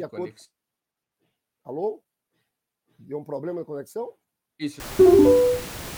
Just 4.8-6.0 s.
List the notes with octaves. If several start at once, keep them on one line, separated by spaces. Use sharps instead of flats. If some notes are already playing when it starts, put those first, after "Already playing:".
F#4
F4
G4
D4
B4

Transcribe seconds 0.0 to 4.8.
acordo. Conexão. Alô? Deu um problema na conexão? Isso,